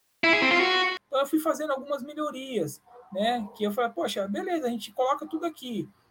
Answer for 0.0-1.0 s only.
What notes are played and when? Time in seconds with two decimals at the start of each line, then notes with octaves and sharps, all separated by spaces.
0.24 E4
0.33 G#4
0.42 C4
0.51 F4
0.60 F#4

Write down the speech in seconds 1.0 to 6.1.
Então eu fui fazendo algumas melhorias, né? Que eu falei, poxa, beleza, a gente coloca tudo aqui.